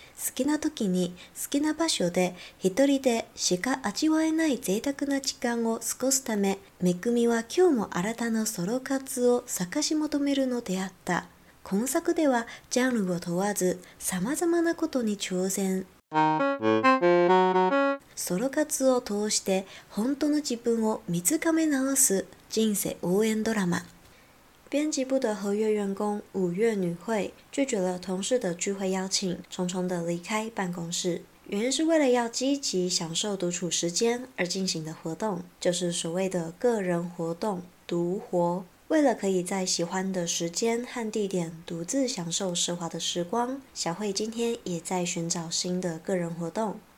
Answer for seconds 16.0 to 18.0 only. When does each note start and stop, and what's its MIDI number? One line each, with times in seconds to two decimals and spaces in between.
16.14 16.35 51
16.39 16.53 61
16.62 16.78 45
16.84 16.95 60
17.02 17.27 53
17.29 17.50 54
17.54 17.68 54
17.71 17.92 61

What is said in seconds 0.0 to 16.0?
好きな時に好きな場所で一人でしか味わえない贅沢な時間を過ごすため、めくみは今日も新たなソロ活を探し求めるのであった。今作ではジャンルを問わず様々なことに挑戦、